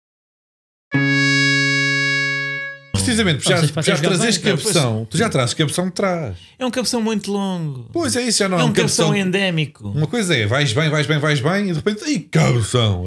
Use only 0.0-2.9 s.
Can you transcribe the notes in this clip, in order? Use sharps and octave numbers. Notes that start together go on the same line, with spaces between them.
C#3 C#5